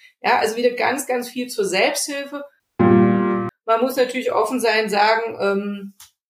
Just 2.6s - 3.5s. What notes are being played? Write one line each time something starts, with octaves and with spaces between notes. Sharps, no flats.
A#2 G3